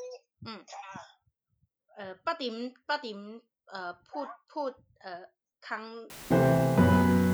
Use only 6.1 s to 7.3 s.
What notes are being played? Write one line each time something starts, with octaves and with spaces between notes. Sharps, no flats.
C3 E3 A3 C5
F#2 F#3 B3 B4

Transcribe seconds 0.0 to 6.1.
อืมค่ะเอ่อป้าติ๋มป้าติ๋มเอ่อพูดพูด เอ่อครั้ง